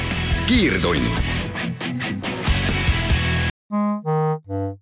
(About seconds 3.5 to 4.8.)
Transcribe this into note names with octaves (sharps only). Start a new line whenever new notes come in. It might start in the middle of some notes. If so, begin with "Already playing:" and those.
G#3
D#3
G2